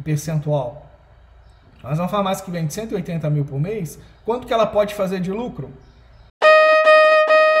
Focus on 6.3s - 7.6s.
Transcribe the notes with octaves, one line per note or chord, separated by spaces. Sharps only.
D#5
D#5
D#5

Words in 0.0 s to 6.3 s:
percentual. Mas uma farmácia que vende 180 mil por mês, quanto que ela pode fazer de lucro?